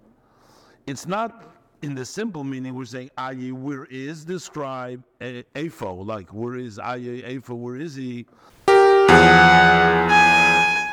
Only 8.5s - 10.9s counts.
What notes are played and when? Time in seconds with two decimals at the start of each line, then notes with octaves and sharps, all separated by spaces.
8.68 G4 A#4
9.08 E2 F3 G#4 F#5
10.10 G#5